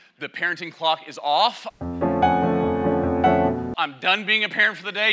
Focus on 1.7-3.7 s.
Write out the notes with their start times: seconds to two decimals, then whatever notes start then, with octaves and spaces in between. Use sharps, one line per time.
1.81 F2
2.01 D3 F3 A3 C#4
2.22 F2 F#5 G#5
2.42 D3 F3 A3 C#4
2.63 F2
2.83 D3 F3 A3 C#4
3.03 F2
3.24 D3 F3 A3 C#4 E5 F#5
3.44 B2